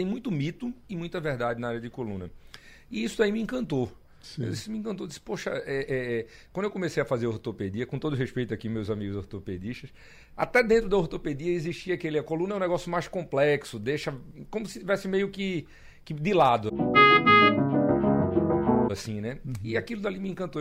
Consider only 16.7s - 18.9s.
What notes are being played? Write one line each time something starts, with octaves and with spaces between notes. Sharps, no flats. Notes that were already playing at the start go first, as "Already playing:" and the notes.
Already playing: C#2
B2 F#3 B3 D4
C#3 G#4
E3 B3
A2 G#4
G#3 D4
C#3
G#3 B3 D4
C#2
C#3 G#3
F#2
E3 G#3
C#2
B2 A3